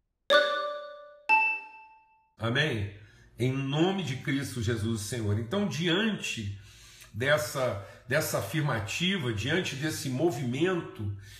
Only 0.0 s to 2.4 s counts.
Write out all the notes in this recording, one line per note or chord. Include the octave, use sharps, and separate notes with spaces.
C#5 D5 D6 F#6
A5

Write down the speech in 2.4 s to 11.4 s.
Amém? Em nome de Cristo Jesus, Senhor. Então, diante dessa, dessa afirmativa, diante desse movimento